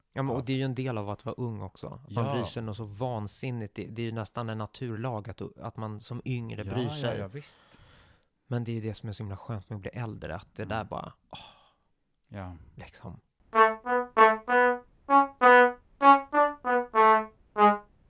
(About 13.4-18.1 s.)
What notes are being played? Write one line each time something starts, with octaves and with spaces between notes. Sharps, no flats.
A3
B3
A3
B3
C#4
B3
C#4
D4
B3
A3
G#3